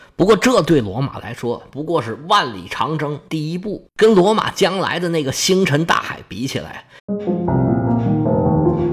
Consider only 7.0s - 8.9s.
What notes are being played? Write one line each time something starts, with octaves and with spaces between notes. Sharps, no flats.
G#3
F3
C2
A#2
A#3
D#3
F1
D#2
F4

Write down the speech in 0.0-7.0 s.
不过，这对罗马来说不过是万里长征第一步，跟罗马将来的那个星辰大海比起来，